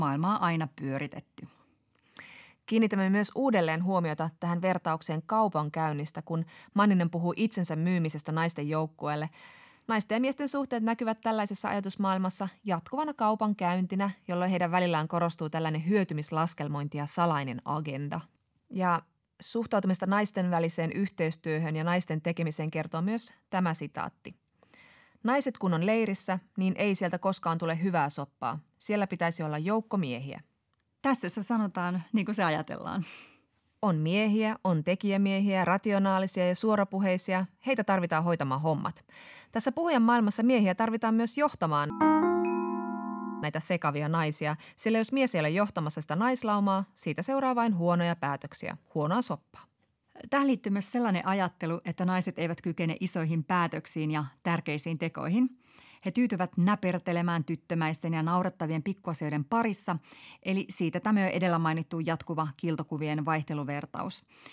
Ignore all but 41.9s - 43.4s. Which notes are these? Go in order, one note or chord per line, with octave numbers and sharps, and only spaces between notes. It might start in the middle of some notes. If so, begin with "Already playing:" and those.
Already playing: G#3 B3 E4
G#3 D#4
G#3 F4
B3